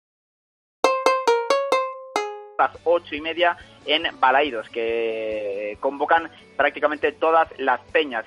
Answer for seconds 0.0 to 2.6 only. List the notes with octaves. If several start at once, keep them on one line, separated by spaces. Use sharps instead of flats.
C5
C5
A#4
C#5
C5
G#4